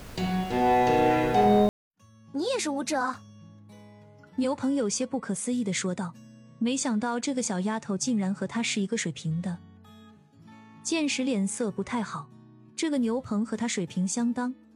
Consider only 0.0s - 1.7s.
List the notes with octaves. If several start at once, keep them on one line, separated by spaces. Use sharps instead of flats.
F#3
B2 B3
D#3
G#3 F#5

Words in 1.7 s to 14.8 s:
你也是舞者？牛鹏有些不可思议的说道：“没想到这个小丫头竟然和他是一个水平的。”剑石脸色不太好，这个牛棚和他水平相当，